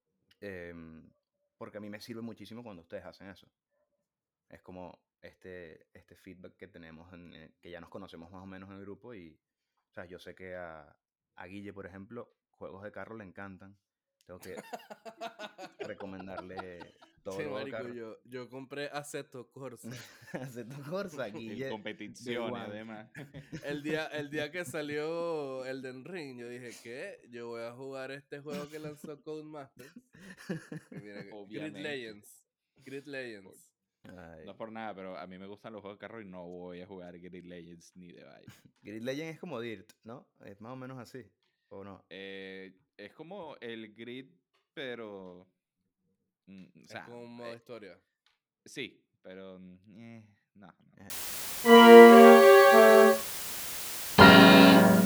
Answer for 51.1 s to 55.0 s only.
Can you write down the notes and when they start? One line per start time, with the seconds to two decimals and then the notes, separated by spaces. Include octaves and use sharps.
51.66 A#3 F4 A#4 B5
52.10 G4 C#5
52.72 A3
54.19 A1 F#3 G#3 B3 C#4 C6 F6 A#6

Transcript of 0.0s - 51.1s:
Em, porque a mí me sirve muchísimo cuando ustedes hacen eso. Es como este, este feedback que tenemos, en, en- que ya nos conocemos más o menos en el grupo y, o sea, yo sé que a, a Guille, por ejemplo, juegos de carro le encantan. Tengo que recomendarle todo Sí, marico, yo, yo compré Aceto Corsa. Aceto Corsa, En Guille. competiciones, One. además. El día, el día que salió Elden Ring, yo dije, ¿qué? Yo voy a jugar este juego que lanzó Codemasters. Mira Grid. Legends. Grid Legends. Ay, No es por nada, pero a mí me gustan los juegos de carro y no voy a jugar Grid Legends ni de vaina. Grid Legend es como Dirt, ¿no? Es más o menos así. ¿O no? Eh, es como el Grid, pero. mm, o sea, es como un modo eh, historia. sí, pero. mm, eh, no, no.